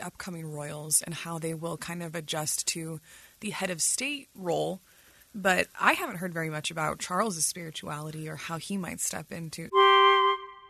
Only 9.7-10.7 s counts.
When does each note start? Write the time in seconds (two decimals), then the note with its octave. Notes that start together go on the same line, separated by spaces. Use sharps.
9.74 G4 C6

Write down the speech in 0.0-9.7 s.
upcoming royals and how they will kind of adjust to the head of state role. But I haven't heard very much about Charles's spirituality or how he might step into.